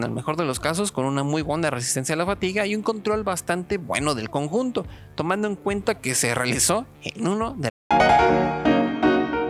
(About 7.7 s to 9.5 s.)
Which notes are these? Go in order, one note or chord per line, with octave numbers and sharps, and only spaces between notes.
D#3 F#3 A#3 F5 G#5
D#5 F#5
F5 G#5
F#4 A#4
D#3 F#3 A#3
C#3 F#3 A#3 D#4
C#3 F#3 A#3 D#4 F#4
A#4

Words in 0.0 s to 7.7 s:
en el mejor de los casos con una muy buena resistencia a la fatiga y un control bastante bueno del conjunto, tomando en cuenta que se realizó en uno de